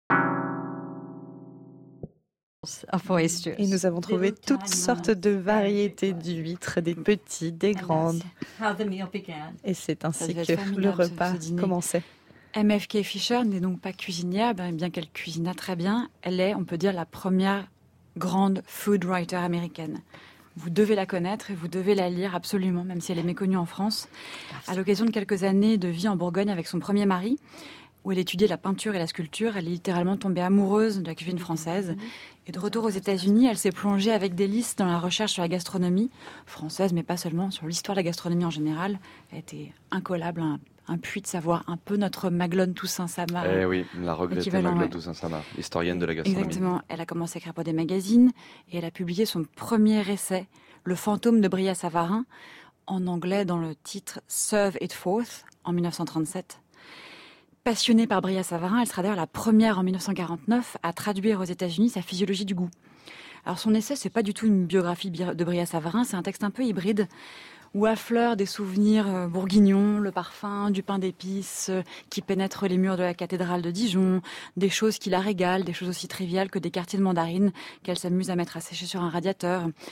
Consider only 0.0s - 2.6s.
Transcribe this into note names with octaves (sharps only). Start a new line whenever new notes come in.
C3 E3 F#3 C#4 D4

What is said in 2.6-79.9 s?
Et nous avons trouvé toutes sortes de variétés d'huîtres, des petites, des grandes. Et c'est ainsi que le repas commençait. MFK Fisher n'est donc pas cuisinière, ben, bien qu'elle cuisina très bien. Elle est, on peut dire, la première grande food writer américaine. Vous devez la connaître et vous devez la lire absolument, même si elle est méconnue en France. À l'occasion de quelques années de vie en Bourgogne avec son premier mari, où elle étudiait la peinture et la sculpture, elle est littéralement tombée amoureuse de la cuisine française. Et de retour aux États-Unis, elle s'est plongée avec délice dans la recherche sur la gastronomie française, mais pas seulement, sur l'histoire de la gastronomie en général. Elle été incollable, un un puits de savoir, un peu notre Maglone Toussaint Samar. Eh oui, la regrettée Maglone Toussaint Samar, historienne de la gastronomie. Exactement. Elle a commencé à écrire pour des magazines et elle a publié son premier essai, Le fantôme de Bria Savarin, en anglais dans le titre Serve It Forth, en 1937. Passionnée par Bria Savarin, elle sera d'ailleurs la première en 1949 à traduire aux États-Unis sa physiologie du goût. Alors son essai, c'est pas du tout une biographie de Bria Savarin, c'est un texte un peu hybride où affleurent des souvenirs euh, bourguignons, le parfum du pain d'épices euh, qui pénètre les murs de la cathédrale de Dijon, des choses qui la régalent, des choses aussi triviales que des quartiers de mandarine qu'elle s'amuse à mettre à sécher sur un radiateur.